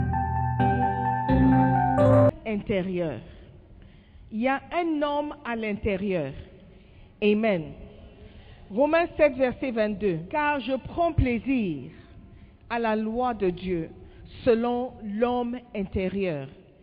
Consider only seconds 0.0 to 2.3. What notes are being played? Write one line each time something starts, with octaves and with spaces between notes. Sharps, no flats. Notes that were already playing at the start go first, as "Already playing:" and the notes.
Already playing: E2 B2 G3 G5
A5
A5
B2 G3 B3 G5
A5
A5
C2 C3 F#3 C4 A5
G5
F#5
A2 G3 C4 D5
C5
D5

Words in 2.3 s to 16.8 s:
intérieur. Il y a un homme à l'intérieur. Amen. Romains 7, verset 22. Car je prends plaisir à la loi de Dieu selon l'homme intérieur.